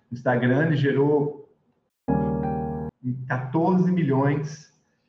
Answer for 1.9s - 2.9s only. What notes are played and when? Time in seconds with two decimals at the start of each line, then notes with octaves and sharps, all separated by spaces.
2.08 D#2 C#3 G3 A#3 C#4 G#5
2.43 G5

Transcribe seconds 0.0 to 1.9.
O Instagram gerou